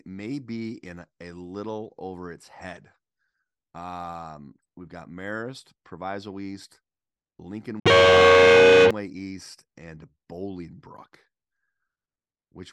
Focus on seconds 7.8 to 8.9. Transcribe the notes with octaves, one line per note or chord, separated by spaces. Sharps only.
A#4 C#5